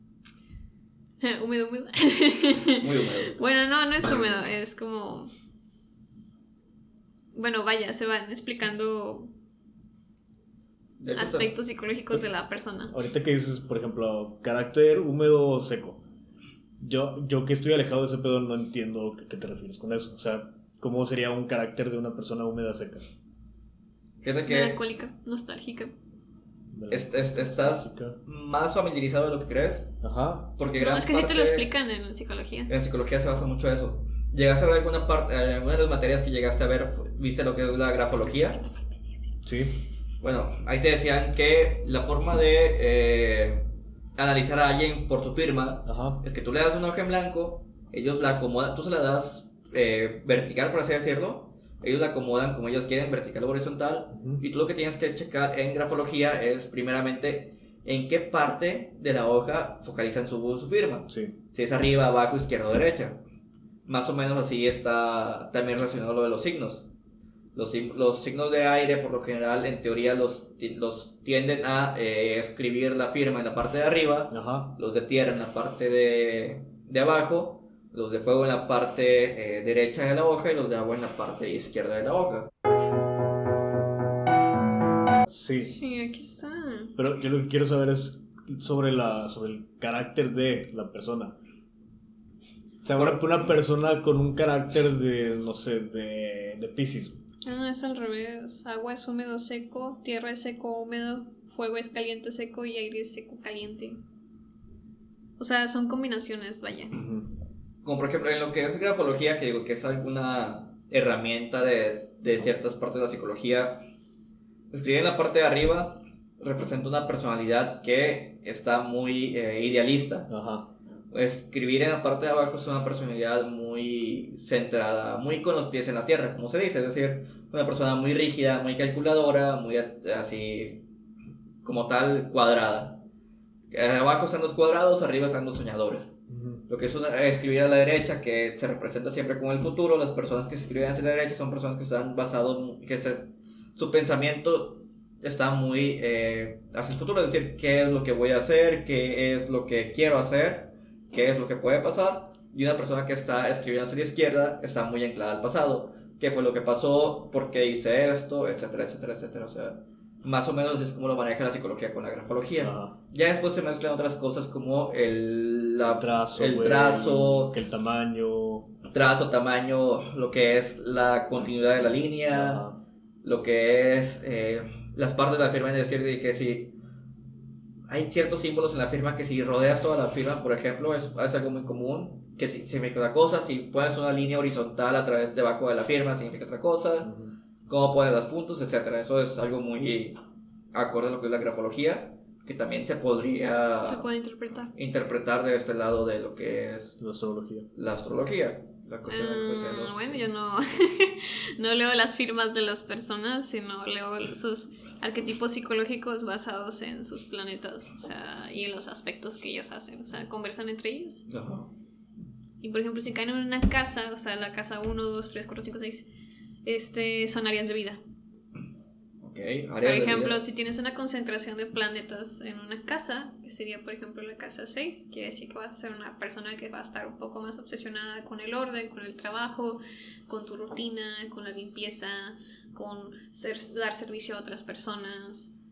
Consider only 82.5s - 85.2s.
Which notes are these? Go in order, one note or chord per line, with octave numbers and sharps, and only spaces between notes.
B2 G#4
B2
B2
B2
B2
B2
E3 F#5
A2
E3
A2 F#5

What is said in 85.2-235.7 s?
Sí. Sí, aquí está. Pero yo lo que quiero saber es sobre, la, sobre el carácter de la persona. O sea, una, una persona con un carácter de, no sé, de, de Pisces. Ah, es al revés. Agua es húmedo seco, tierra es seco húmedo, fuego es caliente seco y aire es seco caliente. O sea, son combinaciones, vaya. Como por ejemplo en lo que es grafología, que digo que es alguna herramienta de, de ciertas partes de la psicología, escribir en la parte de arriba representa una personalidad que está muy eh, idealista. Ajá. Escribir en la parte de abajo es una personalidad muy centrada, muy con los pies en la tierra, como se dice, es decir, una persona muy rígida, muy calculadora, muy así como tal cuadrada. Abajo están los cuadrados, arriba están los soñadores. Lo que es escribir a la derecha, que se representa siempre como el futuro, las personas que se escriben hacia la derecha son personas que están basados, que su pensamiento está muy eh, hacia el futuro, es decir, qué es lo que voy a hacer, qué es lo que quiero hacer, qué es lo que puede pasar. Y una persona que está escribiendo hacia la izquierda está muy anclada al pasado, qué fue lo que pasó, por qué hice esto, etcétera, etcétera, etcétera. O sea, más o menos es como lo maneja la psicología con la grafología. Ya después se mezclan otras cosas como el, la, trazo, el trazo, el tamaño, trazo, tamaño, lo que es la continuidad de la línea, lo que es eh, las partes de la firma, es decir, que si hay ciertos símbolos en la firma que si rodeas toda la firma, por ejemplo, es, es algo muy común, que si significa una cosa, si pones una línea horizontal a través debajo de la firma, significa otra cosa cómo ponen los puntos, etcétera. Eso es algo muy acorde a lo que es la grafología, que también se podría... Se puede interpretar. Interpretar de este lado de lo que es... La astrología. La astrología. La cuestión de los... Bueno, yo no, no leo las firmas de las personas, sino leo sus arquetipos psicológicos basados en sus planetas, o sea, y en los aspectos que ellos hacen, o sea, conversan entre ellos. Y por ejemplo, si caen en una casa, o sea, la casa 1, 2, 3, 4, 5, 6, este, son áreas de vida. Okay, por ejemplo, si tienes una concentración de planetas en una casa, que sería por ejemplo la casa 6, quiere decir que vas a ser una persona que va a estar un poco más obsesionada con el orden, con el trabajo, con tu rutina, con la limpieza, con ser, dar servicio a otras personas,